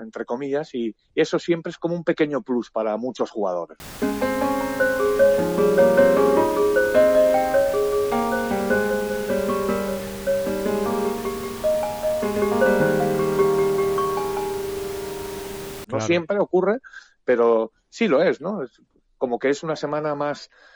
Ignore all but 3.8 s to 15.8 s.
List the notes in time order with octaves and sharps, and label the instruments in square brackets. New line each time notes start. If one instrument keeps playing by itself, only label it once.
[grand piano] G#3 [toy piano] C#4
[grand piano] C4 [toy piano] G#5
[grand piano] C#4 [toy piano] G#5
[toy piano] A#5
C5
G#4
[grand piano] G#3 [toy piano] C#5
[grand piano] F3 [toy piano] D#4
[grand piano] G3 [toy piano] G#4
[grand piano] A#3 [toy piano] C#5
[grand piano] C4 [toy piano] C#5
[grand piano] C#4 [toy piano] G#4
[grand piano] D#4 [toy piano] F4
[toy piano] G#4
C5
[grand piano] C4 [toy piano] D#5
[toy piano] D#5
G5
C#5
G#4
G#4
[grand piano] A#3 [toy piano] G5
[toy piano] C5
[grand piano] G3 [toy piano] G5
[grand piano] G#3 [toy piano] C5
[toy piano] C5
C5
[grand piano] G3 [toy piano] C#5
[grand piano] G3 [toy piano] C#6
[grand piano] G3 [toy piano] A#4
[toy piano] C#5
G#5
C#5
[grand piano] G3 [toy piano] D#4
[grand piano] G#3 [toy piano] D#4
[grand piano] A#3 [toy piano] G#4
[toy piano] G4
G4
G4
D#5
G#5
D#5
[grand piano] G#3 [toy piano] G4
[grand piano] G#3
[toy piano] G4
[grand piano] A#3
[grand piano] G3 [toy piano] C5
[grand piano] D#3 [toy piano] C5
[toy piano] F5
G4
G4
G4
G4
C#6
G#5
G#5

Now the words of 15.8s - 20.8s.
No Claro. siempre ocurre, pero sí lo es, ¿no? Es como que es una semana más